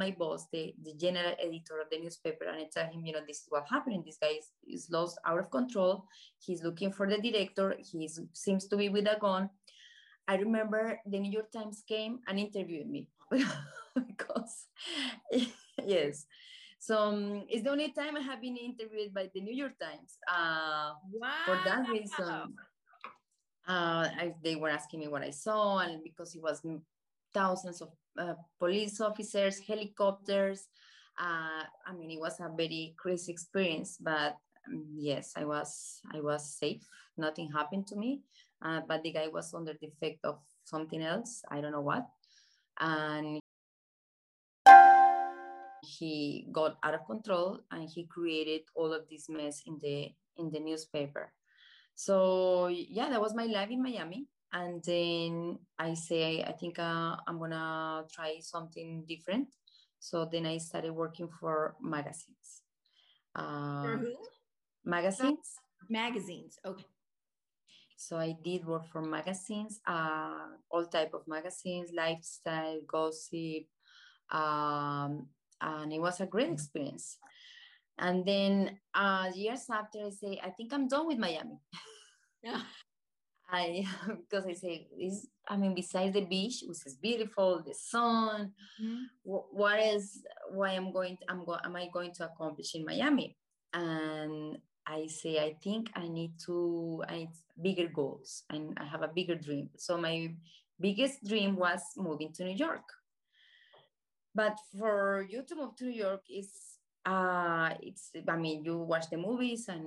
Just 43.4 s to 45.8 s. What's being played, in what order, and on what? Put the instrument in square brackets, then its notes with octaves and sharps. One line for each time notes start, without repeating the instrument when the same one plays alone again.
[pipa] C#4 F4 G5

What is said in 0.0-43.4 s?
my boss, the, the general editor of the newspaper, and I tell him, you know, this is what happened. This guy is, is lost out of control. He's looking for the director. He seems to be with a gun. I remember the New York Times came and interviewed me because, yes. So um, it's the only time I have been interviewed by the New York Times. Uh, wow. For that reason, uh, I, they were asking me what I saw, and because it was thousands of uh, police officers, helicopters. Uh, I mean, it was a very crazy experience, but um, yes, I was I was safe. Nothing happened to me uh, but the guy was under the effect of something else. I don't know what. And